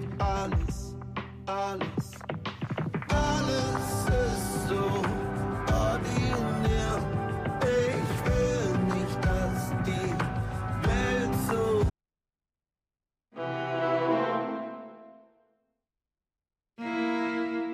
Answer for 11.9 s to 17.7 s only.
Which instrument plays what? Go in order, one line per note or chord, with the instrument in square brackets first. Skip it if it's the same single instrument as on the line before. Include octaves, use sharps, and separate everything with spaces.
[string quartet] C3 E3 F#4
[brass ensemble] E4
A3 A#3 C4
[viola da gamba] A#3 E4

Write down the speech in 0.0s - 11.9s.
alles, alles, alles ist so ordinär. Ich will nicht, dass die Welt so